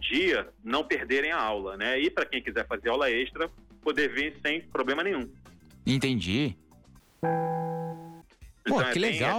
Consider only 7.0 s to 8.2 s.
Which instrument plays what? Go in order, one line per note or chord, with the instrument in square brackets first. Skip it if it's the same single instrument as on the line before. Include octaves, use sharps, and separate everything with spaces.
[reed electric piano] E3 B4 G5 G#5